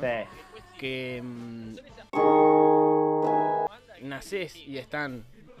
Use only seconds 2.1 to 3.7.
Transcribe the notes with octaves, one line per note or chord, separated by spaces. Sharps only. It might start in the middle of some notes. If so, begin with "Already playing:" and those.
D#3 G#4 A#5 C#6
B4 E5 G#5